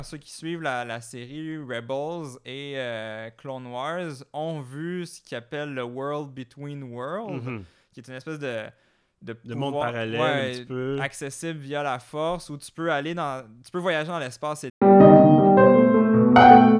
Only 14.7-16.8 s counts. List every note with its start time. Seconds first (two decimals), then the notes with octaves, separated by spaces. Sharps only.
14.81 G3
15.00 D#3 D#5
15.19 D#3
15.38 G3
15.57 B2 C5
15.75 A3
15.94 A3
16.13 B2
16.32 B2 F#5
16.40 G5
16.50 A3